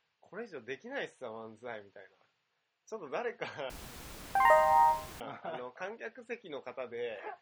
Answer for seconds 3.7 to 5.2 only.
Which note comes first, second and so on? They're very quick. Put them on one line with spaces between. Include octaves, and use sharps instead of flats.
G5 C6 A#5 D#5